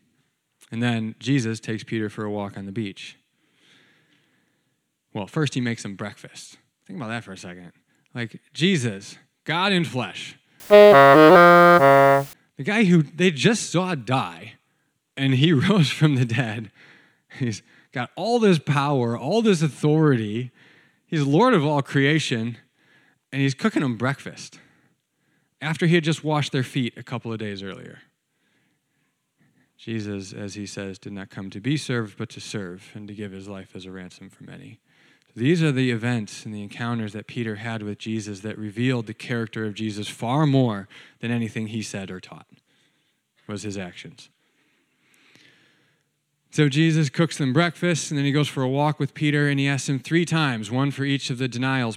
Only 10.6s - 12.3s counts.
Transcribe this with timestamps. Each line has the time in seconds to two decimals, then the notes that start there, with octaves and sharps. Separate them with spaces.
10.72 G#3
10.93 C#3
11.14 D#3
11.30 F#3
11.35 F3
11.79 C#3